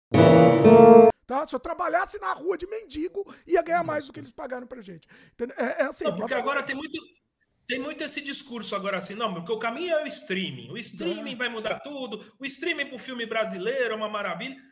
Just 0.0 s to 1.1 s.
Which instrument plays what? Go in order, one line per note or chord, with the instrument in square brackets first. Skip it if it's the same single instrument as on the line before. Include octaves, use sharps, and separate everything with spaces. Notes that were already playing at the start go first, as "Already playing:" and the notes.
[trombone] A#2 [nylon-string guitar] C#3 E3
[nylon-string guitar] A3 [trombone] A#3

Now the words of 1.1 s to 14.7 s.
Tá? Se eu trabalhasse na rua de mendigo, ia ganhar mais do que eles pagaram pra gente. É, é assim. Não, porque agora tem muito tem muito esse discurso agora assim, não, porque o caminho é o streaming. O streaming vai mudar tudo. O streaming para o filme brasileiro é uma maravilha.